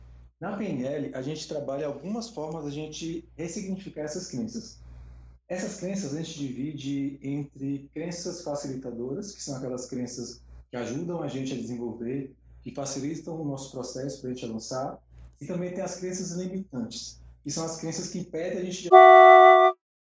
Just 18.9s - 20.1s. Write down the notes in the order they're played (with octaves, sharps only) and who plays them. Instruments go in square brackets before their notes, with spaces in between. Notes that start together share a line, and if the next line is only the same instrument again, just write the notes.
[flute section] F#4 E5 D6